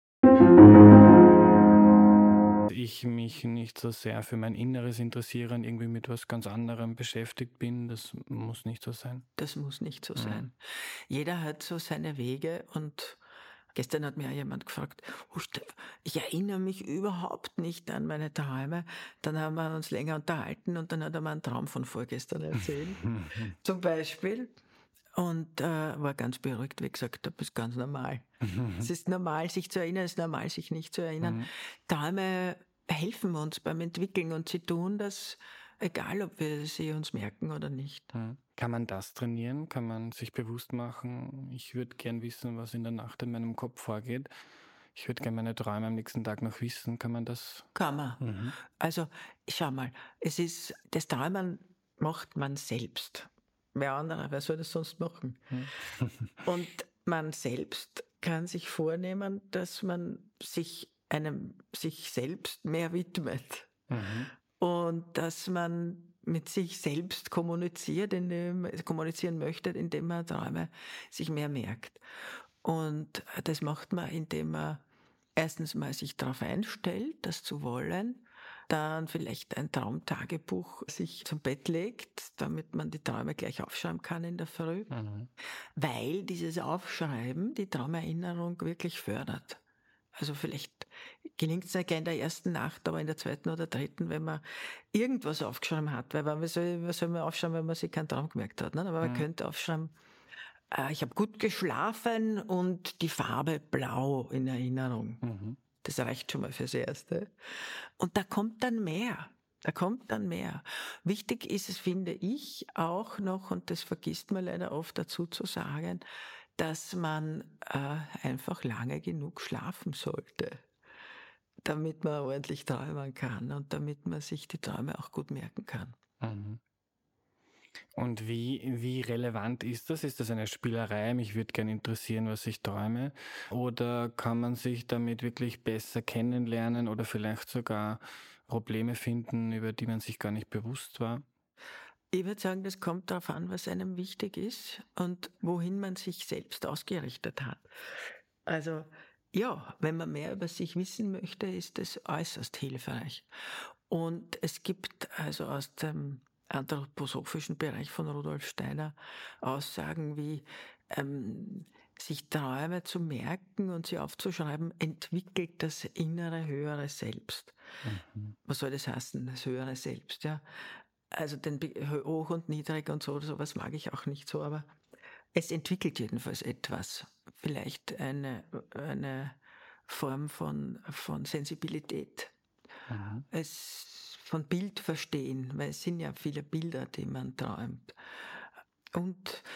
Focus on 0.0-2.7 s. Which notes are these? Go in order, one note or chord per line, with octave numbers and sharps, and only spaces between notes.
C4
F3
G#2
G#2
C4
F3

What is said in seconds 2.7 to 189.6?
ich mich nicht so sehr für mein Inneres interessiere und irgendwie mit was ganz anderem beschäftigt bin. Das muss nicht so sein. Das muss nicht so sein. Mhm. Jeder hat so seine Wege und Gestern hat mir jemand gefragt, oh, ich erinnere mich überhaupt nicht an meine Träume. Dann haben wir uns länger unterhalten und dann hat er mir einen Traum von vorgestern erzählt. Zum Beispiel, und äh, war ganz beruhigt, wie gesagt, das ist ganz normal. Mhm. Es ist normal, sich zu erinnern, es ist normal, sich nicht zu erinnern. Mhm. Träume helfen uns beim Entwickeln und sie tun das, egal ob wir sie uns merken oder nicht. Mhm. Kann man das trainieren? Kann man sich bewusst machen, ich würde gern wissen, was in der Nacht in meinem Kopf vorgeht? Ich würde gerne meine Träume am nächsten Tag noch wissen. Kann man das? Kann man. Mhm. Also, schau mal, es ist, das Träumen macht man selbst. Wer andere, wer soll das sonst machen? Hm. Und man selbst kann sich vornehmen, dass man sich einem, sich selbst mehr widmet. Mhm. Und dass man mit sich selbst kommuniziert, indem, kommunizieren möchte, indem man Träume sich mehr merkt. Und das macht man, indem man erstens mal sich darauf einstellt, das zu wollen dann vielleicht ein Traumtagebuch sich zum Bett legt, damit man die Träume gleich aufschreiben kann in der Früh, mhm. weil dieses Aufschreiben die Traumerinnerung wirklich fördert. Also vielleicht gelingt es nicht in der ersten Nacht, aber in der zweiten oder dritten, wenn man irgendwas aufgeschrieben hat. Weil was soll, was soll man aufschreiben, wenn man sich keinen Traum gemerkt hat? Ne? Aber man mhm. könnte aufschreiben, äh, ich habe gut geschlafen und die Farbe blau in Erinnerung. Mhm. Das reicht schon mal fürs Erste. Und da kommt dann mehr. Da kommt dann mehr. Wichtig ist es, finde ich, auch noch, und das vergisst man leider oft dazu zu sagen, dass man äh, einfach lange genug schlafen sollte, damit man ordentlich träumen kann und damit man sich die Träume auch gut merken kann. Mhm. Und wie, wie relevant ist das? Ist das eine Spielerei? Mich würde gerne interessieren, was ich träume. Oder kann man sich damit wirklich besser kennenlernen oder vielleicht sogar Probleme finden, über die man sich gar nicht bewusst war? Ich würde sagen, das kommt darauf an, was einem wichtig ist und wohin man sich selbst ausgerichtet hat. Also ja, wenn man mehr über sich wissen möchte, ist das äußerst hilfreich. Und es gibt also aus dem anthroposophischen Bereich von Rudolf Steiner Aussagen wie ähm, sich Träume zu merken und sie aufzuschreiben, entwickelt das innere höhere Selbst. Mhm. Was soll das heißen, das höhere Selbst? Ja, also den hoch und niedrig und so, sowas mag ich auch nicht so, aber es entwickelt jedenfalls etwas. Vielleicht eine, eine Form von, von Sensibilität. Mhm. Es von Bild verstehen, weil es sind ja viele Bilder, die man träumt. Und